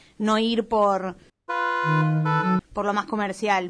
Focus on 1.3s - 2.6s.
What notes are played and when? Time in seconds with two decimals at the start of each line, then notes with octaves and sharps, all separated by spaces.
1.49 F4 B4
1.84 D#3
2.25 A4 B4
2.42 F#3 A4